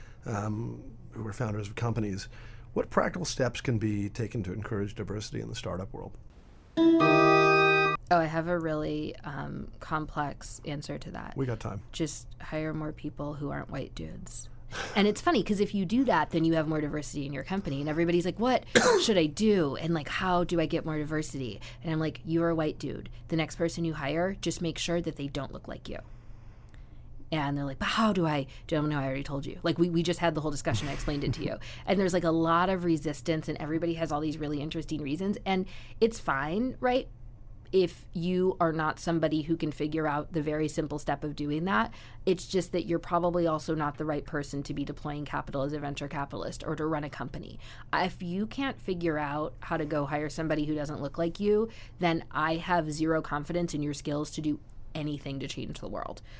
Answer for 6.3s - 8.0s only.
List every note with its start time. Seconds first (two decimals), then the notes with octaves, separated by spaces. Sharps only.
6.77 E4
7.00 D#3 G4 D#6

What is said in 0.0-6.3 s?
um, who are founders of companies. What practical steps can be taken to encourage diversity in the startup world?